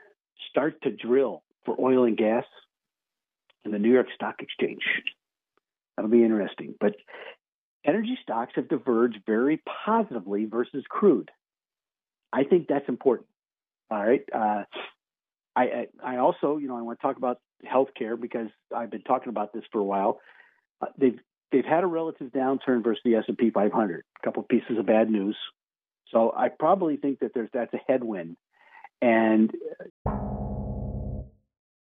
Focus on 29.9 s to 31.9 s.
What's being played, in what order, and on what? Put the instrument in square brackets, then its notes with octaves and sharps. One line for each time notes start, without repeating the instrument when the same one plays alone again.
[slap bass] G1 C2 B2 G#3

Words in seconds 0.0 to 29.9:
start to drill for oil and gas in the New York Stock Exchange? That'll be interesting. But energy stocks have diverged very positively versus crude. I think that's important. All right. Uh, I, I also, you know, I want to talk about healthcare because I've been talking about this for a while. Uh, they've they've had a relative downturn versus the S and P 500. A couple of pieces of bad news. So I probably think that there's that's a headwind, and